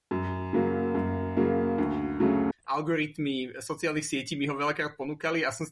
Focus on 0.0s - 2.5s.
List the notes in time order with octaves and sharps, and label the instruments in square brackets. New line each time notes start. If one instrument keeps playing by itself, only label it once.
[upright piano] F#2
C#3 F#3 A#3
F#2
C#3 F#3 A#3
D2
C#3 F#3 A3 C#4